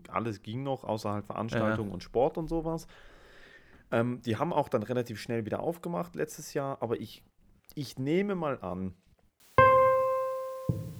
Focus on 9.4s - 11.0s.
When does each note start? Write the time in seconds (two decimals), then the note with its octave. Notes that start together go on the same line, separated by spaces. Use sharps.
9.58 C5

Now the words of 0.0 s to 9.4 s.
alles ging noch, außerhalb Veranstaltungen und Sport und sowas. Ähm, die haben auch dann relativ schnell wieder aufgemacht letztes Jahr, aber ich, ich nehme mal an,